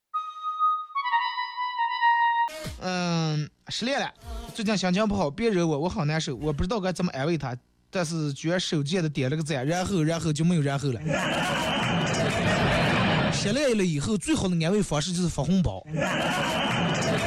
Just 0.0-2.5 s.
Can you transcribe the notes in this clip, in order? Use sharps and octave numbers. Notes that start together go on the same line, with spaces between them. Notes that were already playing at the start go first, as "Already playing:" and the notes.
D#6
C#6
B5
A#5
B5
B5
B5
A#5
B5
A#5